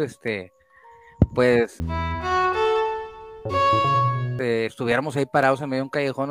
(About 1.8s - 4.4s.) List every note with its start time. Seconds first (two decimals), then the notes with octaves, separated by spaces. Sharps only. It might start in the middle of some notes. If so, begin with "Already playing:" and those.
Already playing: E2
1.88 E4
2.22 F#4
2.54 A4
3.45 A2
3.50 F#2 C#5
3.73 A2
3.84 C#3
3.94 B2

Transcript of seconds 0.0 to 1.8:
este, pues,